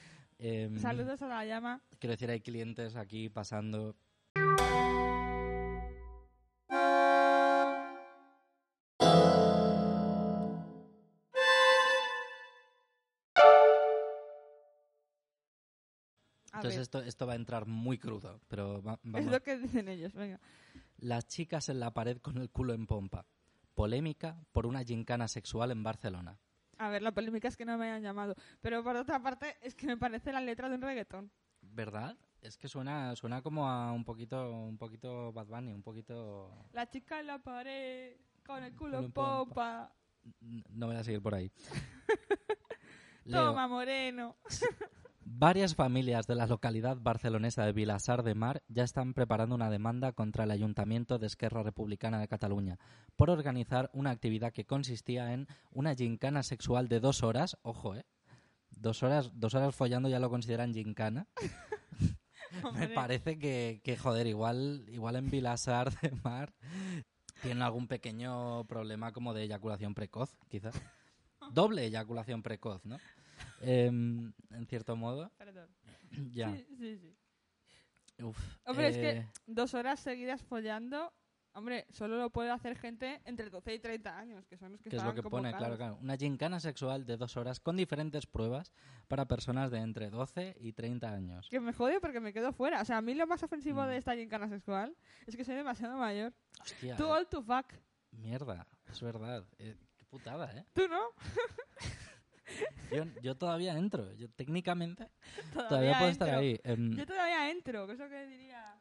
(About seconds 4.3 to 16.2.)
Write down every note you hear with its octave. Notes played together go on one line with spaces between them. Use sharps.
D#3 G4
A#1 B3
C#4 F4 G5
F2 D3 E3 G#3 B5
B4 C5 A5 B5
A4 D5 F5 F#5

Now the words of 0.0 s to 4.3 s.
em, Saludos a la llama. Quiero decir, hay clientes aquí pasando.